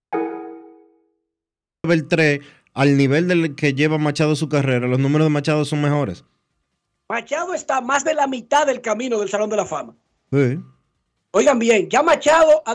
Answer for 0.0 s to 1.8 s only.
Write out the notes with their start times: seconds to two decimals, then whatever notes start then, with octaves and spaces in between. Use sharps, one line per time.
0.13 E4 G#4 A#4 F#5 G#5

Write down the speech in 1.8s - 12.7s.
Beltré, al nivel del que lleva Machado su carrera, los números de Machado son mejores. Machado está más de la mitad del camino del Salón de la Fama. Sí. Oigan bien, ya Machado ha